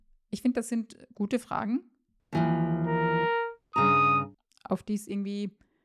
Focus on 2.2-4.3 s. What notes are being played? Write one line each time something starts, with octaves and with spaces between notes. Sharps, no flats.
D#2 E3 F3
A#4
G2 C#3 A#5 D#6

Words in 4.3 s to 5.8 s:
auf die es irgendwie